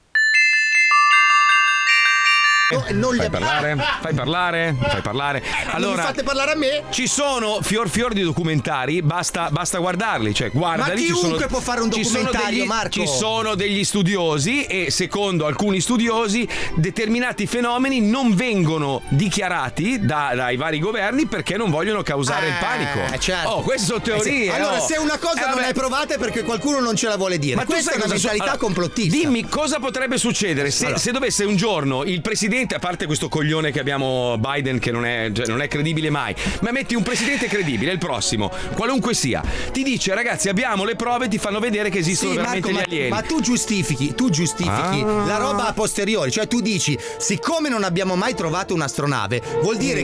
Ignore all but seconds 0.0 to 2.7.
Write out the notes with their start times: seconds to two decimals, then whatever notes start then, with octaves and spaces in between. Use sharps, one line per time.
0.15 A6
0.34 C7 E7
0.53 A6
0.73 C7 E7
0.91 D6
1.11 G6 C7 F7
1.30 D6
1.49 G6 C7 F7
1.68 G6
1.87 A#6 D7 F7
2.05 G6
2.25 A#6 D7 F7
2.44 A6